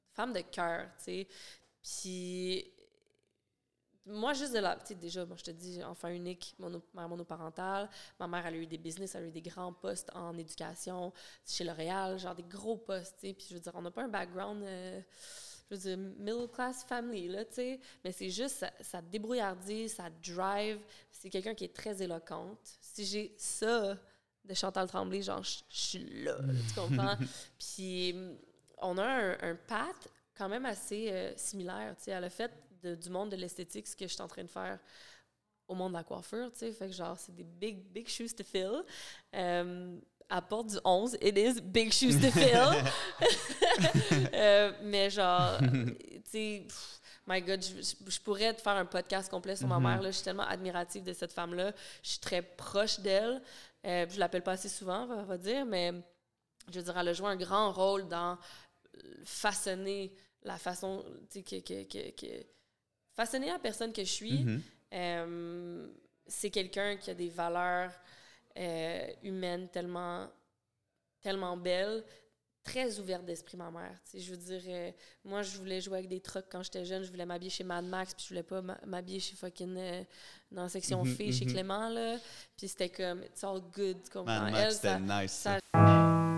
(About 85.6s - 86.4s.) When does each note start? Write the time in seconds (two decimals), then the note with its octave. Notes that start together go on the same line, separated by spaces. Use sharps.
85.74 G#2 E3